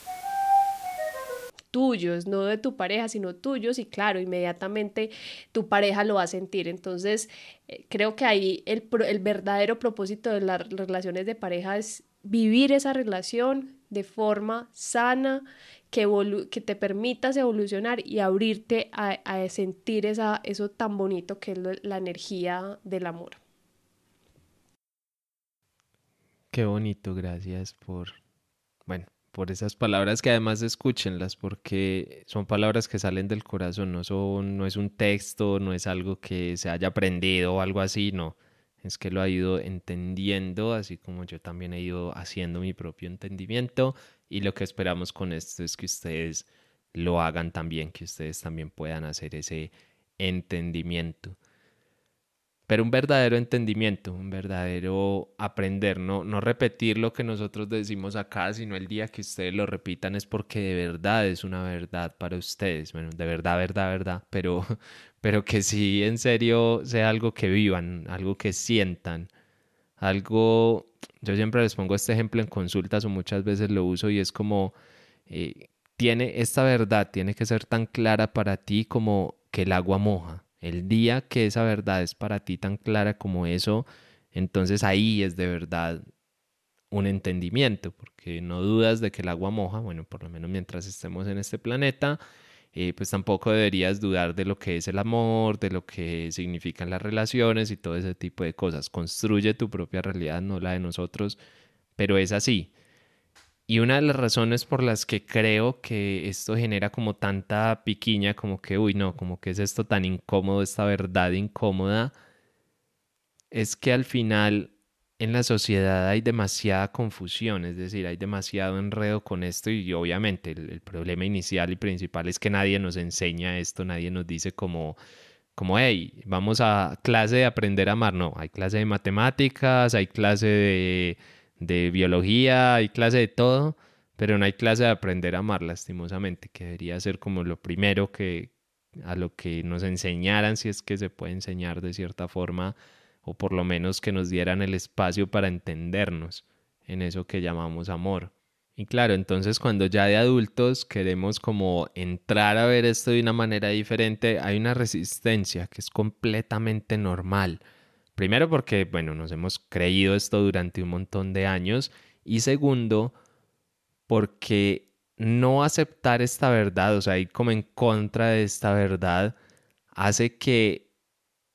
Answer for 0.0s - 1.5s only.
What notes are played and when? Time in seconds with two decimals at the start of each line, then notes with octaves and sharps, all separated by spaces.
0.07 F#5
0.22 G5
0.83 F#5
0.97 D#5
1.13 C5
1.28 B4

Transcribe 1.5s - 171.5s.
tuyos, no de tu pareja, sino tuyos y claro, inmediatamente tu pareja lo va a sentir. Entonces, eh, creo que ahí el, el verdadero propósito de las relaciones de pareja es vivir esa relación de forma sana, que, que te permitas evolucionar y abrirte a, a sentir esa, eso tan bonito que es la energía del amor. Qué bonito, gracias por, bueno, por esas palabras que además escúchenlas porque son palabras que salen del corazón, no son no es un texto, no es algo que se haya aprendido o algo así, no. Es que lo ha ido entendiendo, así como yo también he ido haciendo mi propio entendimiento y lo que esperamos con esto es que ustedes lo hagan también, que ustedes también puedan hacer ese entendimiento pero un verdadero entendimiento, un verdadero aprender, no, no repetir lo que nosotros decimos acá, sino el día que ustedes lo repitan es porque de verdad es una verdad para ustedes, bueno, de verdad, verdad, verdad, pero, pero que sí en serio sea algo que vivan, algo que sientan, algo, yo siempre les pongo este ejemplo en consultas o muchas veces lo uso y es como, eh, tiene esta verdad, tiene que ser tan clara para ti como que el agua moja el día que esa verdad es para ti tan clara como eso, entonces ahí es de verdad un entendimiento, porque no dudas de que el agua moja, bueno, por lo menos mientras estemos en este planeta, eh, pues tampoco deberías dudar de lo que es el amor, de lo que significan las relaciones y todo ese tipo de cosas. Construye tu propia realidad, no la de nosotros, pero es así. Y una de las razones por las que creo que esto genera como tanta piquiña, como que, uy, no, como que es esto tan incómodo, esta verdad incómoda, es que al final en la sociedad hay demasiada confusión, es decir, hay demasiado enredo con esto y obviamente el, problema inicial y principal es que nadie nos enseña esto, nadie nos dice como como, hey, vamos a clase de aprender a amar. No, hay clase de matemáticas, hay clase de de biología, hay clase de todo, pero no hay clase de aprender a amar lastimosamente, que debería ser como lo primero que a lo que nos enseñaran, si es que se puede enseñar de cierta forma, o por lo menos que nos dieran el espacio para entendernos en eso que llamamos amor. Y claro, entonces cuando ya de adultos queremos como entrar a ver esto de una manera diferente, hay una resistencia que es completamente normal Primero porque, bueno, nos hemos creído esto durante un montón de años y segundo porque no aceptar esta verdad, o sea, ir como en contra de esta verdad, hace que